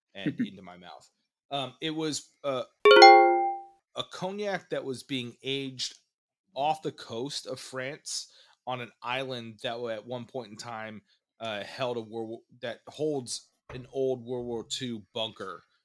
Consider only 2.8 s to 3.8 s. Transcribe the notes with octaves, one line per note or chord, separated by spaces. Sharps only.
G#4
C5
F4
G5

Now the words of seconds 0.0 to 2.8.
and into my mouth. Um, it was a,